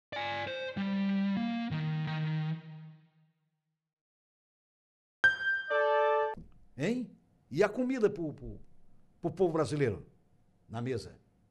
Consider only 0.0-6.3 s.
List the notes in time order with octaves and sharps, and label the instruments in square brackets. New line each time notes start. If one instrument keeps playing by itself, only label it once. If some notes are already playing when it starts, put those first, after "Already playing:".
[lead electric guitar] D5 G#5
C5
G3
A#3
D#3
D#3
[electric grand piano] G6
[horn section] A4 D5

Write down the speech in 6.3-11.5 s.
Hein? E a comida pro, pro, pro povo brasileiro na mesa?